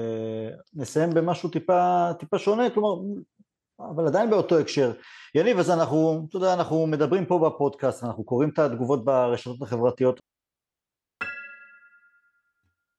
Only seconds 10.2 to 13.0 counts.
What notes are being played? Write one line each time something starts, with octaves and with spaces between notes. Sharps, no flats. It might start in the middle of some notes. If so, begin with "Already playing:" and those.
F6 G#6 B6 E7